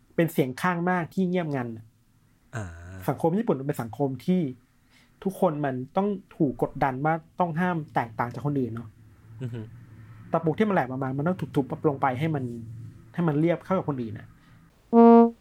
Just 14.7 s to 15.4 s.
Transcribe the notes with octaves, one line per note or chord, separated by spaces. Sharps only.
A#3